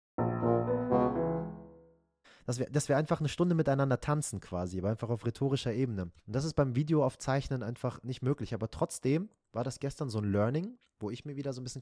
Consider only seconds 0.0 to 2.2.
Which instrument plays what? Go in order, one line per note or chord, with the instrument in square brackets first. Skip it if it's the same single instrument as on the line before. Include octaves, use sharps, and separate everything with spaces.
[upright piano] A#1
[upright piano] A#1 [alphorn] A#2
[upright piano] B3
[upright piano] C#2 [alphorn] B2
[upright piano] E3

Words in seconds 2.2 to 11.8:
dass wir, dass wir einfach eine Stunde miteinander tanzen quasi, aber einfach auf rhetorischer Ebene. Und das ist beim Videoaufzeichnen einfach nicht möglich. Aber trotzdem war das gestern so ein Learning, wo ich mir wieder so ein bisschen